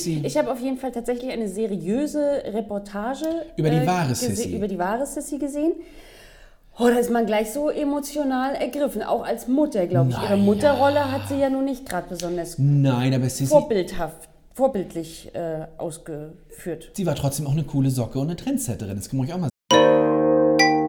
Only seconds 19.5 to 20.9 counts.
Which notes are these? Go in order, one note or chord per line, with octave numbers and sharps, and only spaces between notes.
D#2 D#3 C5 D5 B5
G5 B6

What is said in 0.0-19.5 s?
ich habe hab auf jeden Fall tatsächlich eine seriöse Reportage Über die wahre gese- Sissy. über die wahre Sissy gesehen. Oh, da ist man gleich so emotional ergriffen, auch als Mutter, glaube ich. Ihre Naja. Mutterrolle hat sie ja nun nicht gerade besonders Nein, aber Sissy, vorbildhaft, vorbildlich äh, ausgeführt. sie war trotzdem auch eine coole Socke und eine Trendsetterin, das kann man auch mal